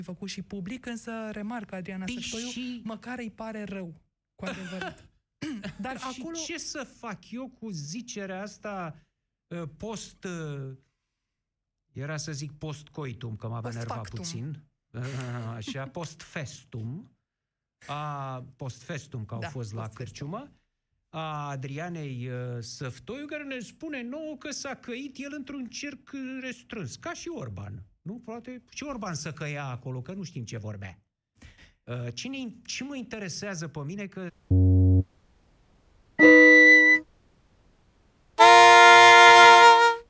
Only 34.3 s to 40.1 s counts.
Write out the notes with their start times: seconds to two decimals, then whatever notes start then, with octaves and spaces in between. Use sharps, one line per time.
34.51 F#2
36.19 D#4 B4 B6
38.41 F4 A#4